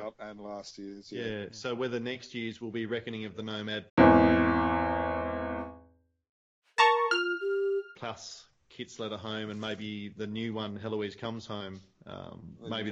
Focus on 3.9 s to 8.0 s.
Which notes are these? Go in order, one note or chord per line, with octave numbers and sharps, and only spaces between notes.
G#1 E2
A#4 A5 A#5 C#6
F4 F6
G4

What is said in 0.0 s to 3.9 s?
right. up and last year's. Yeah. Yeah. So whether next year's will be Reckoning of the Nomad